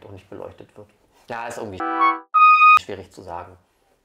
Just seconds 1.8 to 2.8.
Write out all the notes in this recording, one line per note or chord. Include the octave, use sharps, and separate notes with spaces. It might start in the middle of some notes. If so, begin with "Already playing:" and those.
Already playing: B3 E4 G4
C#6
D#6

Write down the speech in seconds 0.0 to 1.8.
auch nicht beleuchtet wird. Ja, ist irgendwie